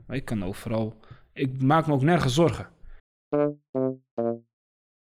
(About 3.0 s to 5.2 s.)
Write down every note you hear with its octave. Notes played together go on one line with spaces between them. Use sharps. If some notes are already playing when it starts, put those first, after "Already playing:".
D3
C3
A#2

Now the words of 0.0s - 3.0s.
ik kan overal... ik maak me ook nergens zorgen.